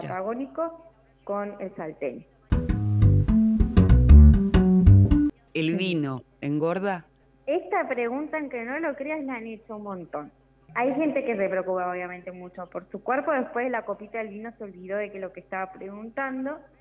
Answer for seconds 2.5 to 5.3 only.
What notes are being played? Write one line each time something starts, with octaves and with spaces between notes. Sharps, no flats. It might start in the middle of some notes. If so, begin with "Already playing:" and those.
E2
G#2
G1
A3
B3
F#2
B1
D2
G3
F#3
G2
D4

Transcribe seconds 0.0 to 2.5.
patagónico con el salteño.